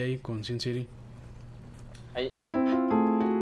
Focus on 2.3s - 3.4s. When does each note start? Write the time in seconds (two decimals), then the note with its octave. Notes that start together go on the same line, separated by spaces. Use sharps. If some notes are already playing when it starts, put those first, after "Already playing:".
2.54 C4 E4
2.72 F4
2.90 A3 G#4
3.20 F#4